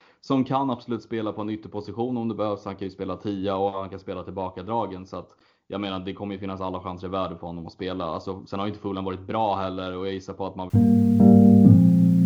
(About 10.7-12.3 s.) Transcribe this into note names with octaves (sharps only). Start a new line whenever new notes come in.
G#2 G3 A#3
G#2 G3 A#3
A#2 F3 G#3 C4